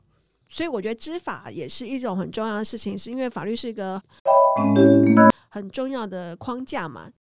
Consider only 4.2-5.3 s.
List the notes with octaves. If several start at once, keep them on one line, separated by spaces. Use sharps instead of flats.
C#5 D#5 E5 G5 B5
A2 G#3 C4 C#4
C#4 E4 G4 C#5
A3 A#3
C#5 D#5 B5 E6 F#6 G#6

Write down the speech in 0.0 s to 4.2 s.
所以我觉得知法也是一种很重要的事情，是因为法律是一个